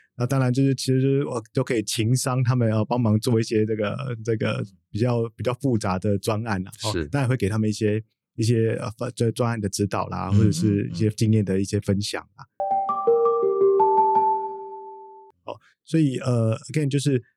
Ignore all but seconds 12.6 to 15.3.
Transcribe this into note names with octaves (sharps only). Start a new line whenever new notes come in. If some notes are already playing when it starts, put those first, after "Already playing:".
Already playing: D5 G5
G5
D6
A#4
D6
G4
G4
A5
A5
A5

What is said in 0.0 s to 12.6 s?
那当然就是，其实我都可以情商他们要帮忙做一些这个这个比较比较复杂的专案了，是，当然会给他们一些一些呃这专案的指导啦，或者是一些经验的一些分享啦。